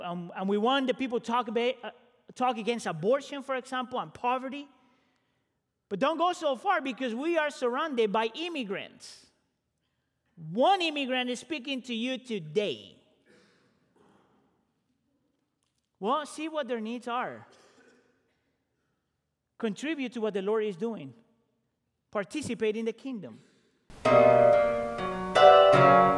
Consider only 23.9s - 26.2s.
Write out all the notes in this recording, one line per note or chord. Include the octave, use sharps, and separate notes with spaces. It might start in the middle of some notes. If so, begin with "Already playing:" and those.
B2 G3 A#3 C4 D#5
A#3
F#3
G4 B4 C5 D5 E5 F#5
C#3 F#3 C#4 A#4 C#5 F5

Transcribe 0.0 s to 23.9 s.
um, and we want the people to talk, about, uh, talk against abortion, for example, and poverty. But don't go so far because we are surrounded by immigrants. One immigrant is speaking to you today. Well, see what their needs are. Contribute to what the Lord is doing. Participate in the kingdom.